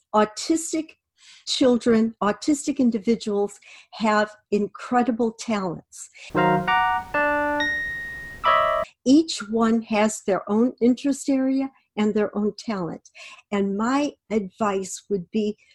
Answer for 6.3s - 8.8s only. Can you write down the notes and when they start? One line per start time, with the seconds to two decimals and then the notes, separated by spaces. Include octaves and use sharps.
6.35 D#3 F#3 C5 F5 A#5
6.68 F#5 A#5 D6
7.14 D4 A5
7.60 A#6
8.44 C#5 D#5 E5 B5 D6 E6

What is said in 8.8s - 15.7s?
Each one has their own interest area and their own talent. And my advice would be